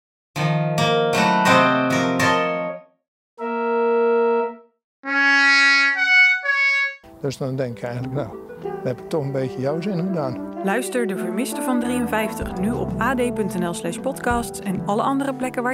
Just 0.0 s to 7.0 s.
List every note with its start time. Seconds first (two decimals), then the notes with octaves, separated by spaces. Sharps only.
0.36 D#3 F3
0.78 A#3
1.13 F#3 A3 E4 F#4
1.45 C3 C4 F#4 C5 D#5
1.90 F3 A#4
2.19 A#4 C#5 D#5 A5 C6
3.39 A#3 A#4 E5
5.06 C#4
5.97 F#5
6.45 C#5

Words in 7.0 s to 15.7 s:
Dus dan denk ik eigenlijk, nou, dan heb ik toch een beetje jouw zin gedaan. Luister De Vermiste van 53 nu op ad.nl slash podcasts en alle andere plekken waar